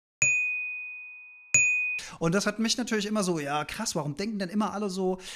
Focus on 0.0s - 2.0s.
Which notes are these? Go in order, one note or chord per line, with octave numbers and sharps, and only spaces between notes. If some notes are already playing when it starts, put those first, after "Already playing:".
D#7
D#7